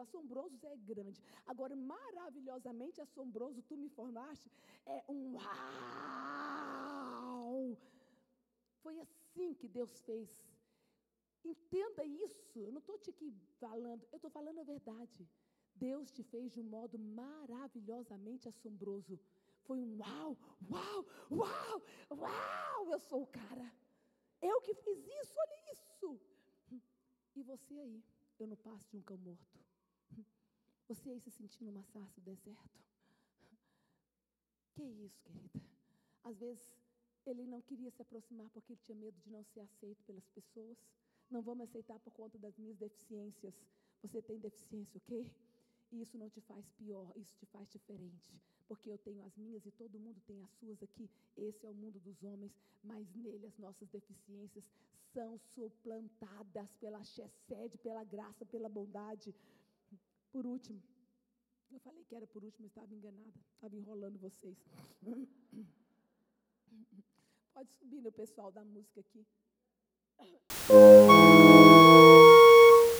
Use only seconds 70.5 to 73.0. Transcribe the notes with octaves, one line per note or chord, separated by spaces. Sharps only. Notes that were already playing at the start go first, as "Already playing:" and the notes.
G#2 C5
E3 C#6
A#4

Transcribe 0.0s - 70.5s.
Assombroso é grande. Agora, maravilhosamente assombroso, tu me formaste, é um uau! Foi assim que Deus fez Entenda isso. Eu não estou te aqui falando, eu estou falando a verdade. Deus te fez de um modo maravilhosamente assombroso. Foi um uau, uau, uau, uau, eu sou o cara. Eu que fiz isso, olha isso. E você aí, eu não passo de um cão morto. Você aí se sentindo uma sarça do deserto. Que isso, querida? Às vezes ele não queria se aproximar porque ele tinha medo de não ser aceito pelas pessoas. Não vou me aceitar por conta das minhas deficiências. Você tem deficiência, ok? E isso não te faz pior, isso te faz diferente. Porque eu tenho as minhas e todo mundo tem as suas aqui. Esse é o mundo dos homens, mas nele as nossas deficiências são suplantadas pela chesed, pela graça, pela bondade. Por último, eu falei que era por último, estava enganada, estava enrolando vocês. Pode subir no pessoal da música aqui